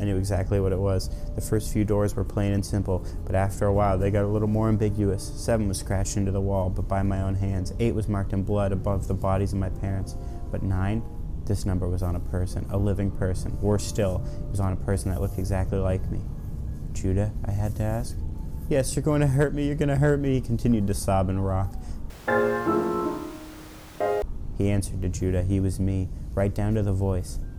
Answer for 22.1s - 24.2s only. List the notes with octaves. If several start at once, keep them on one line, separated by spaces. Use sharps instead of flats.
A#2 G#4 C5 G#5 F6 A6
F#1 F3 A3 E6
D#4
G#4 C5 D#5 F5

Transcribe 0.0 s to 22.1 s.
I knew exactly what it was. The first few doors were plain and simple, but after a while they got a little more ambiguous. Seven was scratched into the wall, but by my own hands. Eight was marked in blood above the bodies of my parents. But nine, this number was on a person, a living person. Worse still, it was on a person that looked exactly like me. Judah, I had to ask. Yes, you're going to hurt me. You're going to hurt me. He continued to sob and rock.